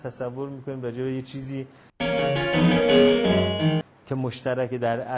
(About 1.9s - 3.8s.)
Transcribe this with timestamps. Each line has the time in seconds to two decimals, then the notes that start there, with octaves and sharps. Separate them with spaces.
2.00 A#3 C#4
2.18 C#3
2.35 C#4 F4
2.53 F2 B3 D#4
2.64 D#4
2.71 A#3 C#4
2.89 C#3 G#3 B3
3.07 A#3
3.24 F#2 G#3
3.59 D#3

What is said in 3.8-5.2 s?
که مشترک در